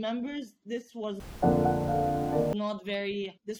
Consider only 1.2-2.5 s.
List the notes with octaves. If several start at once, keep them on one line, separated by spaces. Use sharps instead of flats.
F2 D3 F3 A#3 D4 F#5
F#5
F5
D#3 A#3 D#4 D5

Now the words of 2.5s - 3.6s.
not very this